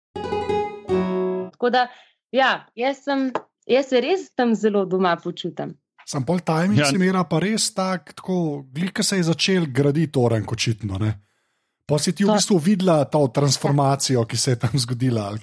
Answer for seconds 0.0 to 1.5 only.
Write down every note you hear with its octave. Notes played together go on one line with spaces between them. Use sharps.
G#4
B4
G#4
B4
G#4
B2 F#3 E4 F#4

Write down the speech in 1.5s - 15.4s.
Tako da, ja, jaz, sem, jaz se res tam zelo doma počutim. Sam pol tajming ja. semira pa res tak, tako, glika se je začel graditi oren, očitno. Pa si ti v bistvu videla ta transformacijo, ki se je tam zgodila.